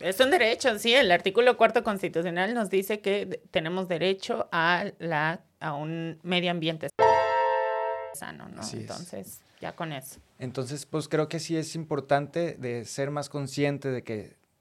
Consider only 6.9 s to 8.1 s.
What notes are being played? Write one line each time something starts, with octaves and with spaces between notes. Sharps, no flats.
A4 C5 E5 A5 A#5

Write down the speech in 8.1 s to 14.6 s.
sano, ¿no? Entonces, ya con eso. Entonces, pues creo que sí es importante de ser más consciente de que